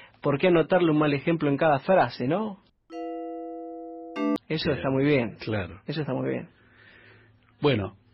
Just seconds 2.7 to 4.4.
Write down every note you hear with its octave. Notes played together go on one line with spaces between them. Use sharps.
E4 B4 F5
A3 D4 G4 B4 E5